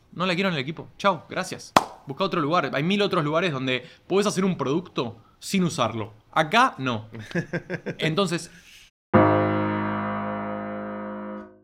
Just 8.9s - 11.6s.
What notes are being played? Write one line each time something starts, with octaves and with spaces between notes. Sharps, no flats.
G#1 G#2